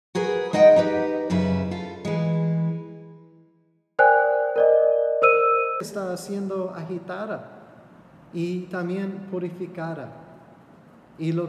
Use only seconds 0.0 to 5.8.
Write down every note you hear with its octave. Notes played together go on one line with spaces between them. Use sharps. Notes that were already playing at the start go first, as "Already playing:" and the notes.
F#4 G#4 A#4 B4
G#3 D#4 D#5 F#5 G5
D#4 G4 B4
F#2 C#3 E4 B4
F4 A4
E3 G#3
A#4 C5 D5 G5 G#5 F#6
A#4 D5 D#5
A#4 C5 E6 D#7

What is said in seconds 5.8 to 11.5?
está siendo agitada y también purificada. Y lo